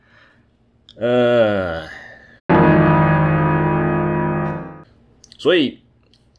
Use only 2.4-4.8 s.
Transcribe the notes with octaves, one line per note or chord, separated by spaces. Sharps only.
G#1 F2 D#3 E3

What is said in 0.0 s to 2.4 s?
呃，